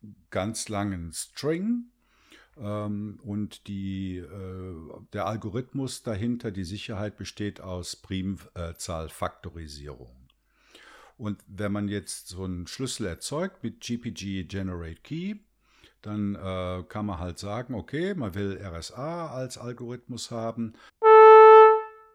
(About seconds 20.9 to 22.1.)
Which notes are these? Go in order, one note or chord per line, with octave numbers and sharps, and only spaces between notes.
A4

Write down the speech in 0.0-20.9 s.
ganz langen String, ähm, und die, äh, der Algorithmus dahinter, die Sicherheit besteht aus Primzahlfaktorisierung. Und wenn man jetzt so einen Schlüssel erzeugt mit GPG Generate Key, dann äh, kann man halt sagen, okay, man will RSA als Algorithmus haben